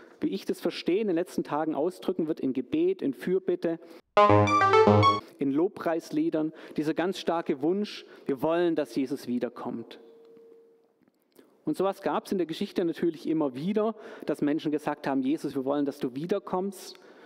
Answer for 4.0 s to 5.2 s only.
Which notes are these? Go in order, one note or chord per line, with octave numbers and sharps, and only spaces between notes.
G#3
G#2
D6
G4
A4
G#2
C#6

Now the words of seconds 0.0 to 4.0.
wie ich das verstehe, in den letzten Tagen ausdrücken wird in Gebet, in Fürbitte,